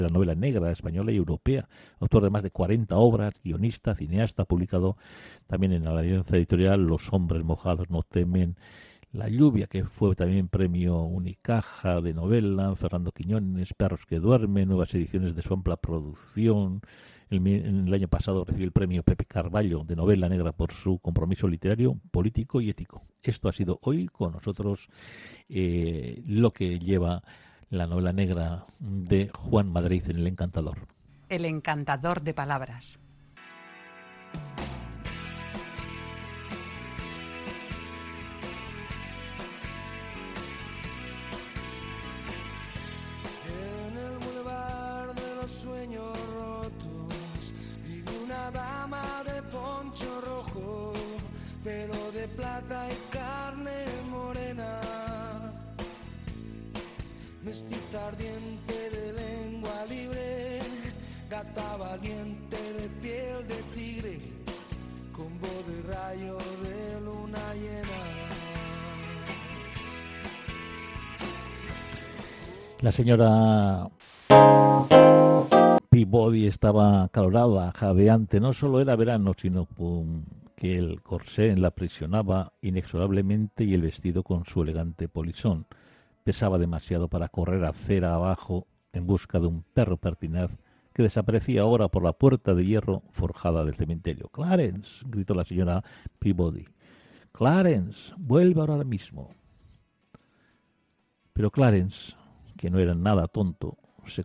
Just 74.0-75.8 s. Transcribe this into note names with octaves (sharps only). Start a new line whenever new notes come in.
C#3 G#3 D#4 G#4 C5
D#3 G#3 C4 F4 C5
F3 A#3 D#4 G4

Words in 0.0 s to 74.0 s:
de la novela negra española y europea, autor de más de 40 obras, guionista, cineasta, publicado también en la alianza editorial Los hombres mojados no temen la lluvia, que fue también premio Unicaja de novela, Fernando Quiñones, Perros que duermen, nuevas ediciones de su amplia producción. El, el año pasado recibió el premio Pepe Carballo de novela negra por su compromiso literario, político y ético. Esto ha sido hoy con nosotros eh, lo que lleva la novela negra de Juan Madrid en El Encantador. El Encantador de Palabras. plata y La señora